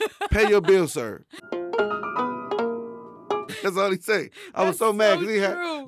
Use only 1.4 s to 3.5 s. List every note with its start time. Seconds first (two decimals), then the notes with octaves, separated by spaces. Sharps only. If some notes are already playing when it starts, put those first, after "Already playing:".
Already playing: F6
1.52 F3 F4
1.73 A#4
1.78 G#3 G#4 F6
1.90 D#6
2.03 D6
2.16 B3 B4 B5 D#6
2.51 G#4
2.59 A#3 A#4
3.30 G#4 D6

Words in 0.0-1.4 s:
pay your bill, sir.